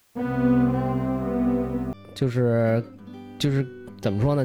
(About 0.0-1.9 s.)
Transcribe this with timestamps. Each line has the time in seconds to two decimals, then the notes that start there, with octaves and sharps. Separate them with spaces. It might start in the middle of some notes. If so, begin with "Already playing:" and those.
0.18 C2 C3 B3
0.70 C4
1.23 B3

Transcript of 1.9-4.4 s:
就是就是怎么说呢？